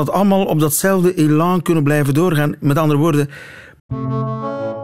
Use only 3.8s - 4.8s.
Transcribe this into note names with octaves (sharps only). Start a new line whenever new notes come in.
C3 A3
A3
A3
C#4
A2